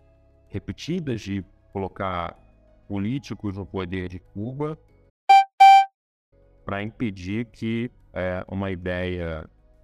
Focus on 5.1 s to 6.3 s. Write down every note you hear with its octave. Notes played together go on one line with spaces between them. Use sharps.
G5
G5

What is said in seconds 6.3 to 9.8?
para impedir que é, uma ideia